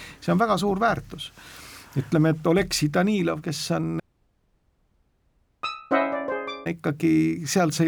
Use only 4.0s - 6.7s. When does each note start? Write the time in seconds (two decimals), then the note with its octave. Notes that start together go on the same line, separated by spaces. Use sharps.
5.63 D#6 E6
5.91 C#4 E4 C5 D#5 E5 F#5
6.12 D5
6.28 G#4 C5
6.47 D6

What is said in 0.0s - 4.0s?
see on väga suur väärtus ütleme, et Oleksi Danilov, kes on